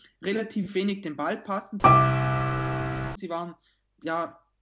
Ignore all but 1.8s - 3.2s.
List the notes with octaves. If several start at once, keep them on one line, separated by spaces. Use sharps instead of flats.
C2 E5 D6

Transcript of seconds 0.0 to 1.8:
relativ wenig den Ball passen.